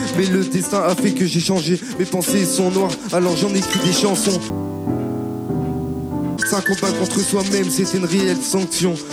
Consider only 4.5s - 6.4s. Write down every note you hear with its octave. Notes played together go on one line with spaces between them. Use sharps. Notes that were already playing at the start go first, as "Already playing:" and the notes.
Already playing: G2 E3 G3 B3
B2 G#3 C#4 E4
E2 C3 D#3 G3 B3
C3 F3 A#3 D4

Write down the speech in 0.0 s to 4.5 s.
mais le destin a fait que j'ai changé. Mes pensées sont noires, alors j'en écris des chansons.